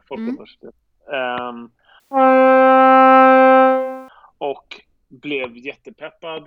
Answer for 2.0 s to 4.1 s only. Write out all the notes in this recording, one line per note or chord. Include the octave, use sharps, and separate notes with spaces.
C4